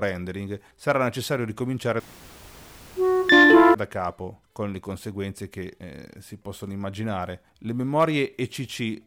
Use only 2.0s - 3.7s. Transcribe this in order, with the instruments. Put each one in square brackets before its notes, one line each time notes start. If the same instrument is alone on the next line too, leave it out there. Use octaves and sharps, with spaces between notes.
[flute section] F#4
[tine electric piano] D4 A6 [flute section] F4
[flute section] E4 F4 [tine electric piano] A4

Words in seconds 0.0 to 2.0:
rendering, sarà necessario ricominciare